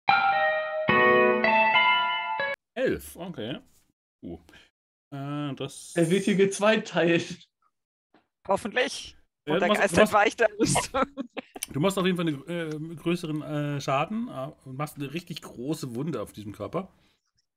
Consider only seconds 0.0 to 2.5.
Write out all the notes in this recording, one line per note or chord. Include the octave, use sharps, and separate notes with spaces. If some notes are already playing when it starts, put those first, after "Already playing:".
G5 E6 F6
D#5
A3 B3 F#4 B4 D#5
E5 A5
F5 A5 B5
C#5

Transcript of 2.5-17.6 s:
Elf, okay. Uh. Äh, das. Er wird hier gezweiteilt. Hoffentlich. Ja, Und du, der machst, Geist entweicht der Rüstung. du machst auf jeden Fall einen äh, größeren äh, Schaden äh, und machst eine richtig große Wunde auf diesem Körper.